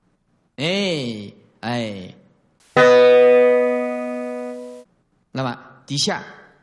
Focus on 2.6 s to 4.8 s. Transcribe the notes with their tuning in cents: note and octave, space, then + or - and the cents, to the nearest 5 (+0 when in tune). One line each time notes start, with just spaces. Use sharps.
B3 +0 D#5 +0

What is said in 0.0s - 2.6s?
哎哎，